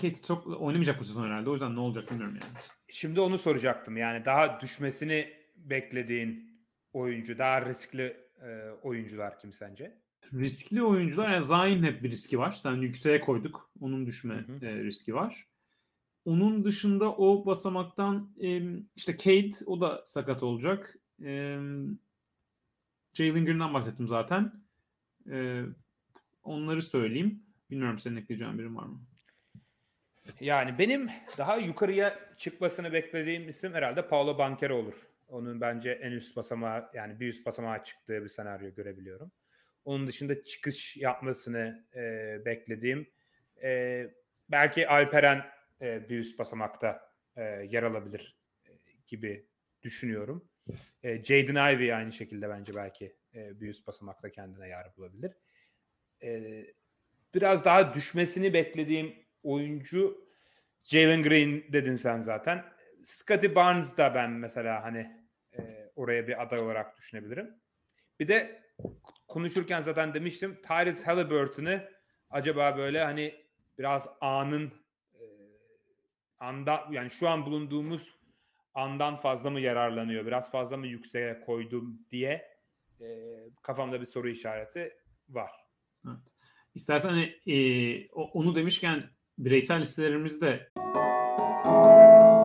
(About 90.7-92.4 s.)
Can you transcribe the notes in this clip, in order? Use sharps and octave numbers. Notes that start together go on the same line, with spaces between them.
F#4
B4 D#5 A5 C#6
A#4 G5 A#5
C3 E3 F3 G#3
A3
F5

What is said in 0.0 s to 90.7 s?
Cade çok oynamayacak bu sezon herhalde. O yüzden ne olacak bilmiyorum yani. Şimdi onu soracaktım. Yani daha düşmesini beklediğin oyuncu, daha riskli e, oyuncular kim sence? Riskli oyuncular yani Zayn hep bir riski var. Yani yükseğe koyduk. Onun düşme hı hı. E, riski var. Onun dışında o basamaktan e, işte Cade o da sakat olacak. E, Jalen Green'den bahsettim zaten. E, onları söyleyeyim. Bilmiyorum senin ekleyeceğin birim var mı? Yani benim daha yukarıya çıkmasını beklediğim isim herhalde Paolo Banquero olur. Onun bence en üst basamağı yani bir üst basamağa çıktığı bir senaryo görebiliyorum. Onun dışında çıkış yapmasını e, beklediğim e, belki Alperen e, bir üst basamakta e, yer alabilir e, gibi düşünüyorum. E, Jaden Ivey aynı şekilde bence belki e, bir üst basamakta kendine yer bulabilir. E, biraz daha düşmesini beklediğim oyuncu Jalen Green dedin sen zaten. Scotty Barnes da ben mesela hani e, oraya bir aday olarak düşünebilirim. Bir de konuşurken zaten demiştim Tyrese Halliburton'ı acaba böyle hani biraz anın e, anda yani şu an bulunduğumuz andan fazla mı yararlanıyor? Biraz fazla mı yükseğe koydum diye e, kafamda bir soru işareti var. Evet. İstersen hani e, onu demişken bireysel listelerimizi